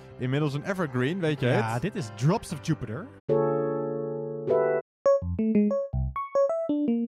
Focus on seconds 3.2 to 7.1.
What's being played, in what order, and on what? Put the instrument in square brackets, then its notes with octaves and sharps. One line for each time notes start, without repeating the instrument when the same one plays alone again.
[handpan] D3 A#3 F4 G#4 A4 C#5
F#4 G4 A4 B4 E5
[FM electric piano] C#5
F2
A3
G#3
C#5
C2
C#6
C#5
E5
D4
A#3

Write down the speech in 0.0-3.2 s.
Inmiddels een evergreen, weet je Ja, het? dit is Drops of Jupiter.